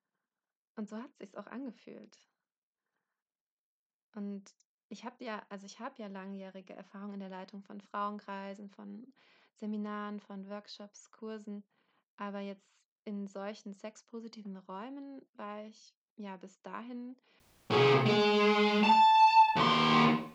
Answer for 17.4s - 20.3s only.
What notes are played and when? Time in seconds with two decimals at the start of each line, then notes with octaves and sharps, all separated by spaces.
17.71 C3 G#4
18.06 G#3
18.83 A5
19.56 D#2 C6